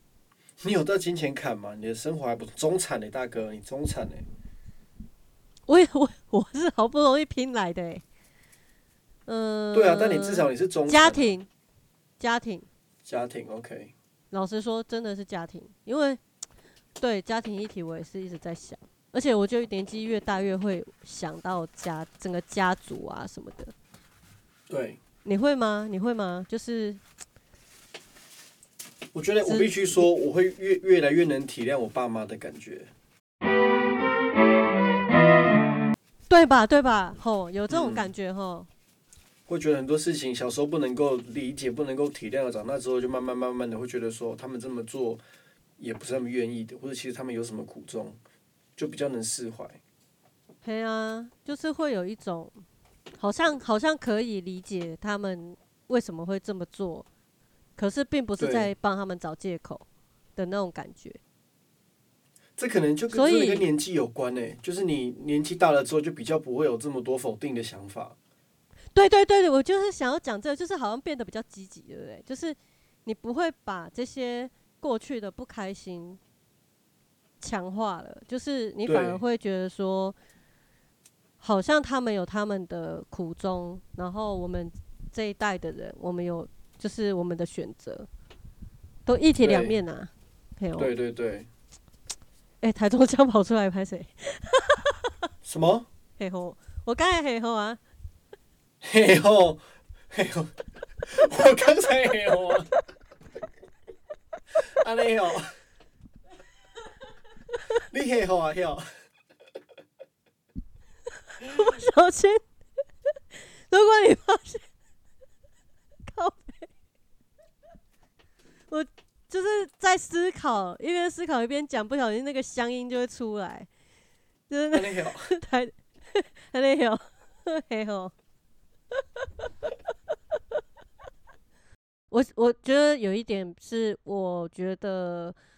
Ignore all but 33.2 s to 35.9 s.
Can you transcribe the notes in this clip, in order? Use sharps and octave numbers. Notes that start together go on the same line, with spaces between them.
A3 B3 G4 B4
C4 A#4
A3 E4 G4 A4 C#5
G3 B4
E3 B3 F4 D#5 E5
D3 A3